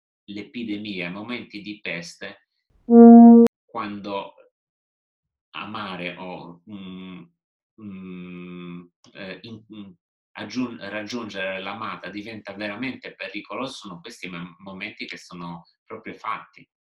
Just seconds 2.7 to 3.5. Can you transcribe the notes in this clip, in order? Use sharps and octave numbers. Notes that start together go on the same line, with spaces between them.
A#3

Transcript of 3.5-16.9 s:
quando amare o mm, mm, eh, in, mm, aggiung- raggiungere l'amata diventa veramente pericoloso, sono questi momenti che sono proprio fatti